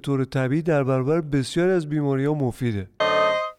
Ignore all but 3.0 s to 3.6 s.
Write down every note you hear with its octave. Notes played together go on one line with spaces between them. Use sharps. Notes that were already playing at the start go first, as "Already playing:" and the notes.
Already playing: F#2 D3 A3 C5 D#5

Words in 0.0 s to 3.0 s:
طور طبیعی در برابر بسیاری از بیماری ها مفیده.